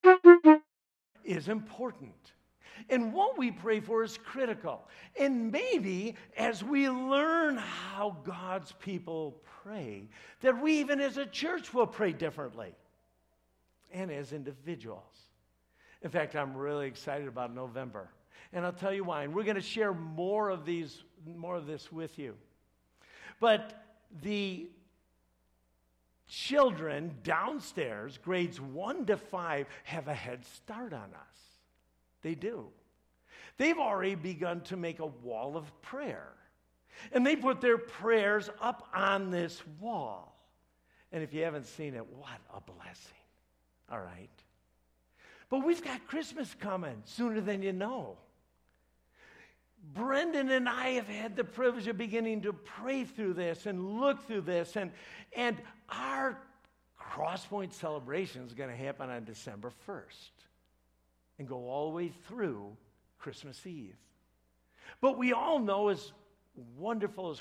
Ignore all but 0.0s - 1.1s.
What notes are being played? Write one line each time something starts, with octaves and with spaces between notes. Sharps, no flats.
F#4
F4
D#4